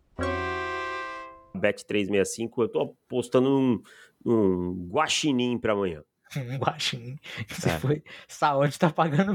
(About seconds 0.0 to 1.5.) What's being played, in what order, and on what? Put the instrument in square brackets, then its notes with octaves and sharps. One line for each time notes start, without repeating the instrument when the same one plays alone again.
[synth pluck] F2 C#4 C#6 [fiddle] E4 C5 [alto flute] F#4 [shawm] G4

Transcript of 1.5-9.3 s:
Bet365, eu tô apostando num, um guaxinim para amanhã. Um guaxinim. Você é. foi. Saúde tá pagando